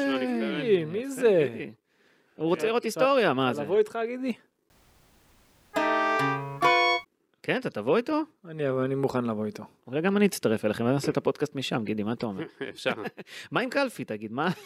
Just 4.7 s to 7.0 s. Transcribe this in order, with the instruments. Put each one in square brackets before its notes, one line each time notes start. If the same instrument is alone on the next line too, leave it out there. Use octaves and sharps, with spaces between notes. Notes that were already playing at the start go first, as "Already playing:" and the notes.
[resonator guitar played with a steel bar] A3 D#4 [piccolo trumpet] G4
[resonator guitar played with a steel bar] C#3
[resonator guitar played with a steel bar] F4 B4 [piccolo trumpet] C#6